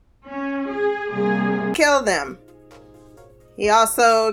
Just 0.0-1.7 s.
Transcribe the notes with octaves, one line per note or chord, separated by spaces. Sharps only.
C#4
G#4
C3 G3 A#3 G#4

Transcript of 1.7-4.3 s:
kill them. He also